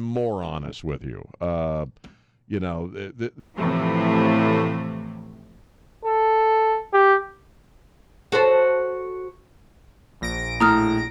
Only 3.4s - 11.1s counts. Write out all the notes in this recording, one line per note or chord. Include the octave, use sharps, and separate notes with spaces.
A2 C3 E3 F3 A3
A4
G4
F#4 A4 C5
A#1 A#6 D7
A2 A#5 D#6 F6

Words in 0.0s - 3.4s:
more honest with you. Uh, you know, the, the,